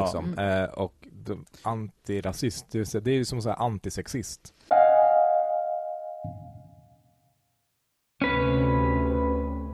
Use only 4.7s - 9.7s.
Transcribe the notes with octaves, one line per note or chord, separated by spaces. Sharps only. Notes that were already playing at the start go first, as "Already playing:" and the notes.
D#5 F5 F#5 G#5
D2 C3 C#4 B4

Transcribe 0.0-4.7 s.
Liksom. Mm. Eh, och de, antirasist, det vill säga, det är ju som så här antisexist.